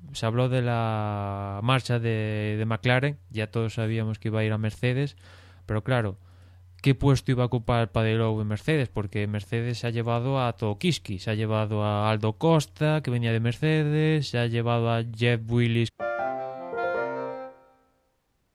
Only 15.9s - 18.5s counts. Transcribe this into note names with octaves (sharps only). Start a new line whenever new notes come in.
F4 D5 F5
C3 E5 G5
C4
F3
F4 A#4
C5
C3 A#4 D5
C4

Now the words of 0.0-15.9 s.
se habló de la marcha de, de McLaren, ya todos sabíamos que iba a ir a Mercedes, pero claro, qué puesto iba a ocupar Padelou en Mercedes, porque Mercedes se ha llevado a Tokiski, se ha llevado a Aldo Costa, que venía de Mercedes, se ha llevado a Jeff Willis,